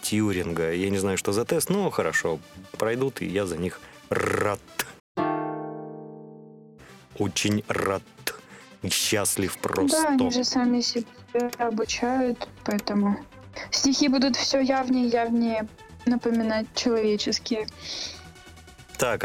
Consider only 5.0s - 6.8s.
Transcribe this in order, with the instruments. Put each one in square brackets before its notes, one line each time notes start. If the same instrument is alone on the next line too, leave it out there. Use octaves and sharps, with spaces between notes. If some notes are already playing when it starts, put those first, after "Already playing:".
[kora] D#3 A3 F4 G4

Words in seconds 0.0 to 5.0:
Тьюринга. Я не знаю, что за тест, но хорошо, пройдут, и я за них рад.